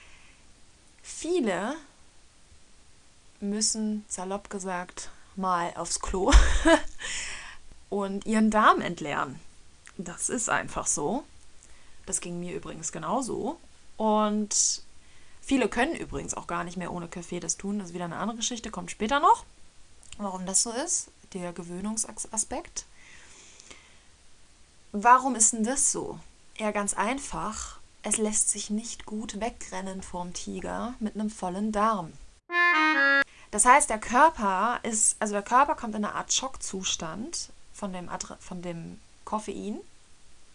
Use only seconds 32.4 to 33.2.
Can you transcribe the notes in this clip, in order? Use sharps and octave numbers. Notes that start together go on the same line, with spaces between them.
F4
D#4
C#4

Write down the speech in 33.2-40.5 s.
Das heißt, der Körper ist, also der Körper kommt in eine Art Schockzustand von dem, von dem Koffein